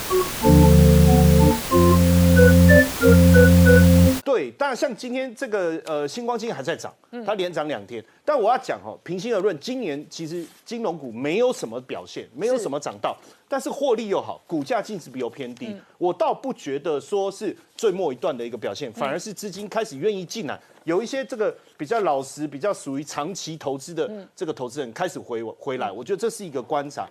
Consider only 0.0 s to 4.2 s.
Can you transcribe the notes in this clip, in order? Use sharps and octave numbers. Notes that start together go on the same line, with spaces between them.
F#4
D#2 D3 F3 D4
B3
D4
F2 F3 F4
B4
D5
F2 F3 A#4
B4
B4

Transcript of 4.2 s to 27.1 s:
对。当然像今天这个呃星光金还在涨，它连涨两天。但我要讲哦，平心而论，今年其实金融股没有什么表现，没有什么涨到。但是获利又好，股价净值比又偏低，我倒不觉得说是最末一段的一个表现，反而是资金开始愿意进来，有一些这个比较老实、比较属于长期投资的这个投资人开始回回来，我觉得这是一个观察。